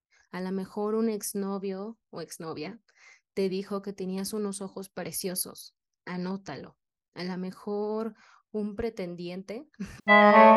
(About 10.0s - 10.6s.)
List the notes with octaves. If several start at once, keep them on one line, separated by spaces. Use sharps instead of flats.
G#3 E5
D#5
A3 C#5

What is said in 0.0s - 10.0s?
A lo mejor un exnovio o exnovia te dijo que tenías unos ojos preciosos. Anótalo. A lo mejor un pretendiente,